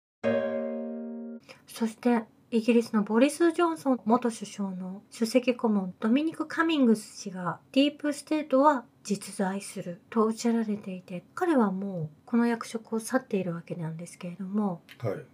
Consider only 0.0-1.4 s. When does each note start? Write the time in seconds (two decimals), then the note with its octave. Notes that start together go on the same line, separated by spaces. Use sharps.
0.23 A#3 G4 C5 C#5 D#5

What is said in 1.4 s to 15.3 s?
そしてイギリスのボリス・ジョンソン元首相の首席顧問ドミニク・カミングス氏がディープステートは実在するとおっしゃられていて彼はもうこの役職を去っているわけなんですけれどもえはい。